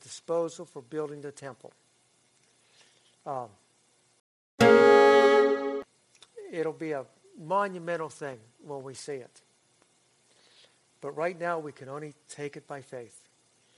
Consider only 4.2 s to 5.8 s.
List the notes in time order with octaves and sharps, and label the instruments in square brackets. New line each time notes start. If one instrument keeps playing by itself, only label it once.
[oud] A#3 [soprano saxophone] C#4 [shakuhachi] G#4